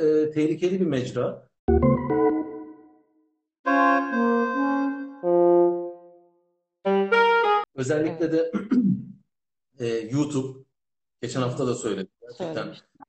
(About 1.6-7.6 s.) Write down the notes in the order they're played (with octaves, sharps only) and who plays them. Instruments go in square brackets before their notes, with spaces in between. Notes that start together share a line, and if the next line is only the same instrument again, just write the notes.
[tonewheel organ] D#2 A#3 F4 G4 F#5
C#3 A3 B3 C5 C6
B5
D#4 A4 F#5 B5
D#4
[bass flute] C#4 [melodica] F4 C5 C#5
[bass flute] A#3 [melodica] C5
[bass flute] C#4
[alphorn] F3
[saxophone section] G3
A#4
G#4